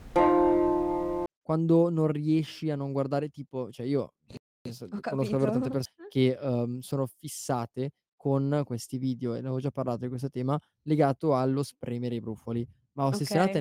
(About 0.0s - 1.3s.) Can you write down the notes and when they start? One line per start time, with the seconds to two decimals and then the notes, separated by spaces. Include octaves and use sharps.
0.16 F3 D#4